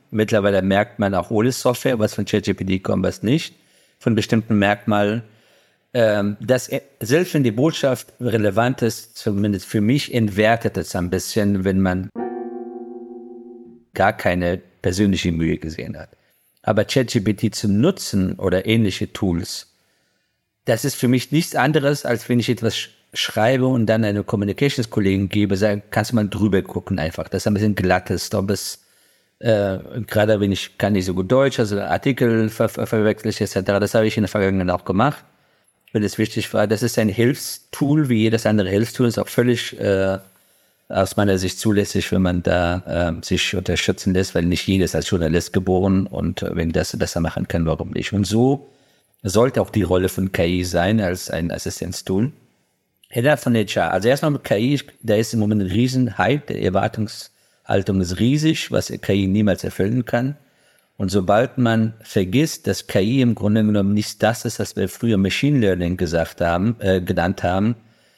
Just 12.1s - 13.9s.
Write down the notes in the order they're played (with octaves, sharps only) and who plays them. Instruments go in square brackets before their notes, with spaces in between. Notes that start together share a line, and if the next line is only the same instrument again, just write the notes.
[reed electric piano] A#3 B3 F4 F#4 G5